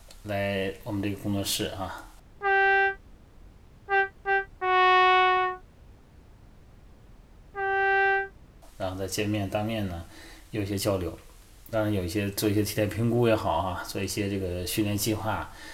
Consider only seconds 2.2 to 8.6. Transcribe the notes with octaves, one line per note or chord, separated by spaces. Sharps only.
G4
G4
G4
F#4
G4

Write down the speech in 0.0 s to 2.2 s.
来我们这个工作室啊，